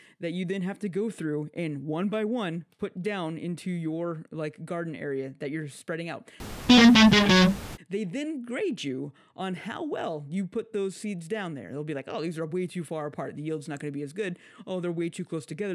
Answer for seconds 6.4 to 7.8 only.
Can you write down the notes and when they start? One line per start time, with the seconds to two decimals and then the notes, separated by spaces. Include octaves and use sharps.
6.70 B3
6.78 A#3
6.95 A3
7.13 G#3
7.30 F#3